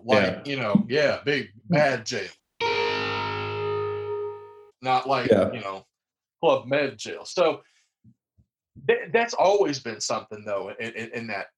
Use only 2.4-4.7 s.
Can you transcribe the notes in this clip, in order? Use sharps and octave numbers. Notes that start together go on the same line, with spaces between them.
G#4 A#4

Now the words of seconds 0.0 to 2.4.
like Yeah. you know, yeah, big bad jail,